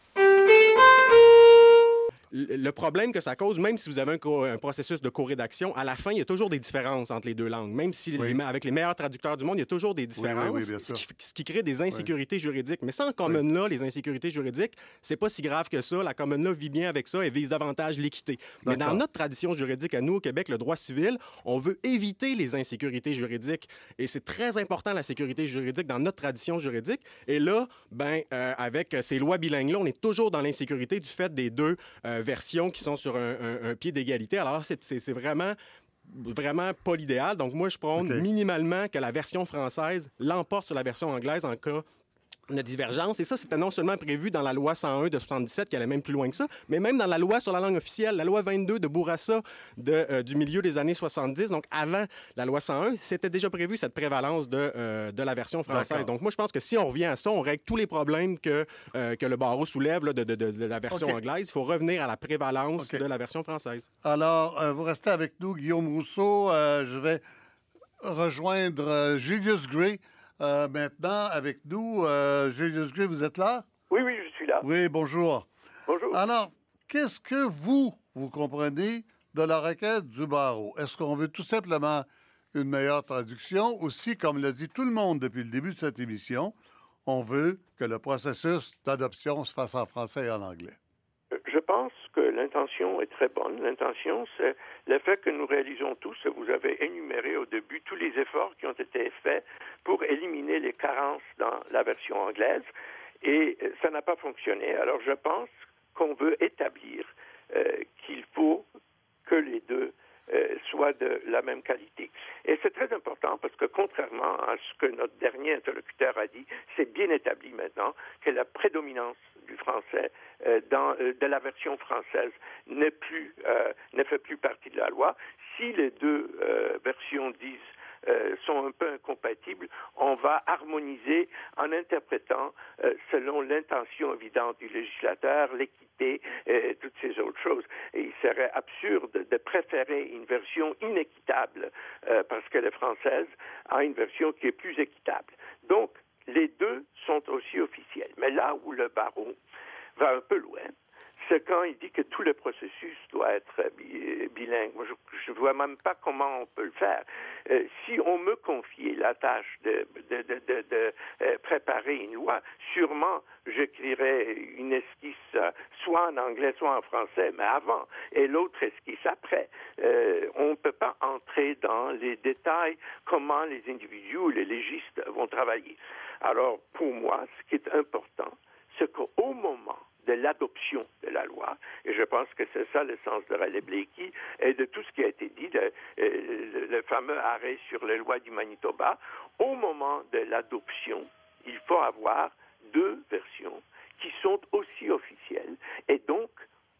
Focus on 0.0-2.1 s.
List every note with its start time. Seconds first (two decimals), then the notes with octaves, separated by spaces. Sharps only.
0.16 G4
0.47 A4
0.77 C5
1.09 A#4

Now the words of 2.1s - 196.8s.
le problème que ça cause, même si vous avez un, un processus de co-rédaction, à la fin, il y a toujours des différences entre les deux langues. Même si oui. les, avec les meilleurs traducteurs du monde, il y a toujours des différences, oui, oui, ce, qui, ce, qui, crée des insécurités juridiques. Mais sans common law, les insécurités juridiques, c'est pas si grave que ça. La common law vit bien avec ça et vise davantage l'équité. Mais dans notre tradition juridique à nous au Québec, le droit civil, on veut éviter les insécurités juridiques. Et c'est très important la sécurité juridique dans notre tradition juridique. Et là, ben, euh, avec ces lois bilingues-là, on est toujours dans l'insécurité du fait des deux euh, versions qui sont sur un, un, un pied d'égalité. Alors, c'est vraiment vraiment pas l'idéal. Donc, moi, je prône okay. minimalement que la version française l'emporte sur la version anglaise en cas de divergence. Et ça, c'était non seulement prévu dans la loi 101 de 77, qui allait même plus loin que ça, mais même dans la loi sur la langue officielle, la loi 22 de Bourassa de, euh, du milieu des années 70, donc avant la loi 101, c'était déjà prévu cette prévalence de, euh, de la version française. Donc moi, je pense que si on revient à ça, on règle tous les problèmes que, euh, que le barreau soulève là, de, de, de, la version anglaise. Il faut revenir à la prévalence de la version française. Alors, vous restez avec nous, Guillaume Rousseau. je vais rejoindre Julius Gray. Euh, maintenant, avec nous, euh, Julius Gray, vous êtes là? Oui, oui, je suis là. Oui, bonjour. Bonjour. Alors, qu'est-ce que vous, vous comprenez de la requête du barreau? Est-ce qu'on veut tout simplement une meilleure traduction? Aussi, comme l'a dit tout le monde depuis le début de cette émission, on veut que le processus d'adoption se fasse en français et en anglais. Je pense que l'intention est très bonne. L'intention, c'est le fait que nous réalisons tous, vous avez énuméré au début tous les efforts qui ont été faits pour éliminer les carences dans la version anglaise, et ça n'a pas fonctionné. Alors je pense qu'on veut établir euh, qu'il faut que les deux euh, soient de la même qualité. Et c'est très important parce que contrairement à ce que notre dernier interlocuteur a dit, c'est bien établi maintenant que la prédominance du français euh, dans, euh, de la version française n'est plus euh, ne fait plus partie de la loi. Si les deux versions disent sont un peu incompatibles, on va harmoniser en interprétant selon l'intention évidente du législateur, l'équité, et toutes ces autres choses. Et il serait absurde de préférer une version inéquitable parce qu'elle est française à une version qui est plus équitable. Donc, les deux sont aussi officiels. Mais là où le barreau va un peu loin, c'est quand il dit que tout le processus doit être bilingue. Moi, je ne vois même pas comment on peut le faire. Euh, si on me confiait la tâche de, de, de, de euh, préparer une loi, sûrement j'écrirais une esquisse euh, soit en anglais, soit en français, mais avant, et l'autre esquisse après. on ne peut pas entrer dans les détails comment les individus ou les légistes vont travailler. Alors, pour moi, ce qui est important, c'est qu'au moment de l'adoption de la loi, et je pense que c'est ça le sens de Raleigh Blakey et de tout ce qui a été dit, de, euh, le fameux arrêt sur les lois du Manitoba, au moment de l'adoption, il faut avoir deux versions qui sont aussi officielles et donc